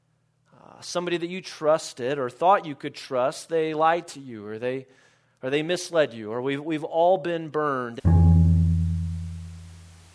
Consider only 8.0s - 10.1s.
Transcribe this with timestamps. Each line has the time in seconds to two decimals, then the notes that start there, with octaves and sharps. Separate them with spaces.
8.05 F2 E3